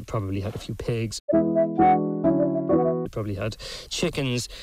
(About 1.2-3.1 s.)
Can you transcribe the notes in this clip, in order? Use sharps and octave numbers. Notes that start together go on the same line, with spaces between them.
D5
E3 G#3 B3 E4 E5
E5
E3 G#3 D4 F#4 F#5
D3 F#3 C#4 E4 E5
D5
E5
E3 B3 F#4 D5
F#5
E5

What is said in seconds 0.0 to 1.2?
It probably had a few pigs.